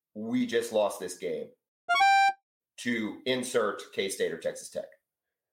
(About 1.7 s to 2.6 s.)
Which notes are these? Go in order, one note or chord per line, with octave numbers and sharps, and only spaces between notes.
F5
C#6
G5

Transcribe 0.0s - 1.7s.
we just lost this game